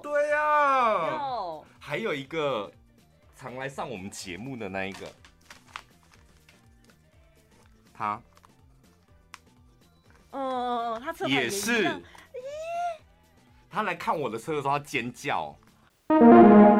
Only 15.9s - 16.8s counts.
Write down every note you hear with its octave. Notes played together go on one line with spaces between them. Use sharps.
D#4
A#3
F4
G#3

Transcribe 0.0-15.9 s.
对呀、啊。要。还有一个常来上我们节目的那一个。他，哦，他车牌也是，咦，他来看我的车的时候，他尖叫，